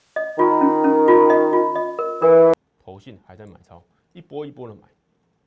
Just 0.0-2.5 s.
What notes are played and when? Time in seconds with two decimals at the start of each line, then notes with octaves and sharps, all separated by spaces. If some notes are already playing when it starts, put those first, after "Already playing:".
0.16 D#5
0.38 D#3 F4
0.61 C#4
0.84 C#4
1.08 F4
1.30 D#5
1.53 F4
1.75 D#5
1.99 A#4
2.22 E3 A#4